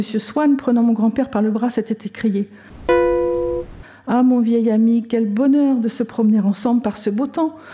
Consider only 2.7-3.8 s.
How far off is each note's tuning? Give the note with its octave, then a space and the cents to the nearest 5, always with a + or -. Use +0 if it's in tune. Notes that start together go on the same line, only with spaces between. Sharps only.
F4 +0 B4 +0